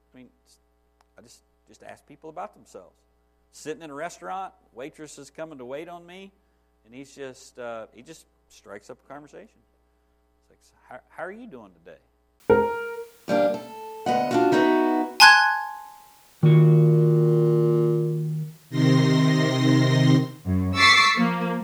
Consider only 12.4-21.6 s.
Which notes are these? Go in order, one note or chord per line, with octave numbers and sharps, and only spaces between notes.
A#4
D2 G3 A#3 D4
A4
D2 B3 D#5 F#5
D4 F4 F#4
B3 D#4 E4 F#4 A#4 B4
G#5 A5 C6 F#6 G#6
A#2 D#3 F#4
C3 D#3 C6 A#6
F#2
C#6 D6 E6 A6 B6 C7
F3 A#3